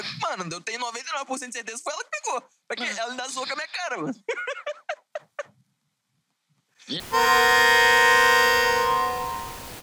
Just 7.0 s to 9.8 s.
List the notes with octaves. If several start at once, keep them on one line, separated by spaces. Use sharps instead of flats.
B3 A#4 C5